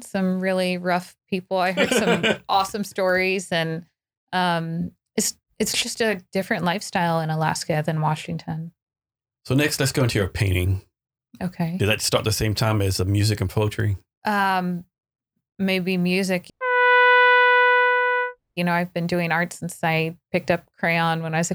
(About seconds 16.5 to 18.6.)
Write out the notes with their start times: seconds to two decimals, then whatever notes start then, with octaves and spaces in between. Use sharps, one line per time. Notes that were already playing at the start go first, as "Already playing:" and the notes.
16.63 B4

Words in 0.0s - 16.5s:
Some really rough people. I heard some awesome stories, and um, it's it's just a different lifestyle in Alaska than Washington. So next, let's go into your painting. Okay. Did that start the same time as the music and poetry? Um, maybe music.